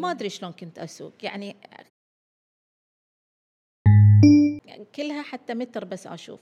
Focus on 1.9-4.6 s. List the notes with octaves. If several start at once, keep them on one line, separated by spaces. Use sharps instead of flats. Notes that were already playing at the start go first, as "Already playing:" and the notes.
G#2
D4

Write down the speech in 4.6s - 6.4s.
كلها حتى متر بس أشوف.